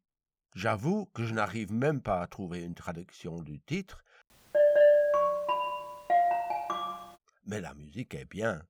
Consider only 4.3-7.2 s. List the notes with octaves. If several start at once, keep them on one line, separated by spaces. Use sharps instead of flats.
D5
D5
C#6
B5
F5
A#5
G#5
D6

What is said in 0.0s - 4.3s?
J'avoue que je n'arrive même pas à trouver une traduction du titre,